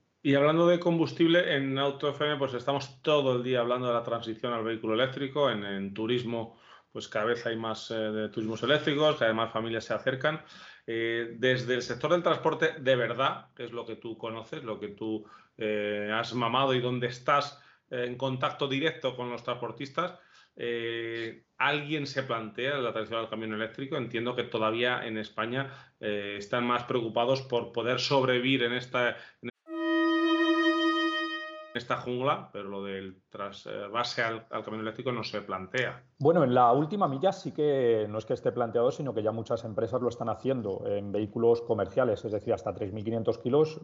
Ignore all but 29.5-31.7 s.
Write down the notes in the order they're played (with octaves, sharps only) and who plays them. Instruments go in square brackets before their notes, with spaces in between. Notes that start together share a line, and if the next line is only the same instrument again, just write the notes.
[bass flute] E4 [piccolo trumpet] D#5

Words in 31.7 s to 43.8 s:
esta jungla, pero lo del trasvase al, al, camión eléctrico no se plantea. Bueno, en la última milla sí que no es que esté planteado, sino que ya muchas empresas lo están haciendo en vehículos comerciales, es decir, hasta 3.500 kilos.